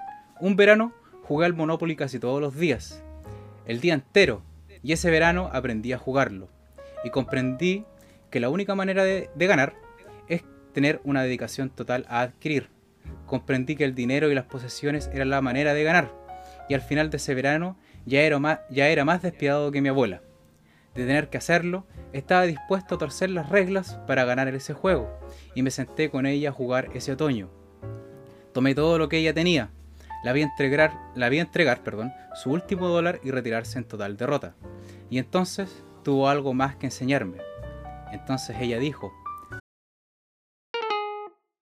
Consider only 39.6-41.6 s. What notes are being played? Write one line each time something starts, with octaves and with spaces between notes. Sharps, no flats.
A#4
A4
G#4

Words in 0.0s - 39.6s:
Un verano jugué al Monopoly casi todos los días, el día entero, y ese verano aprendí a jugarlo. Y comprendí que la única manera de, de ganar tener una dedicación total a adquirir. Comprendí que el dinero y las posesiones eran la manera de ganar. Y al final de ese verano ya era más, ya era más despiadado que mi abuela. De tener que hacerlo, estaba dispuesto a torcer las reglas para ganar ese juego, y me senté con ella a jugar ese otoño. Tomé todo lo que ella tenía, la vi entregar, la vi entregar perdón, su último dólar y retirarse en total derrota. Y entonces tuvo algo más que enseñarme. Entonces ella dijo,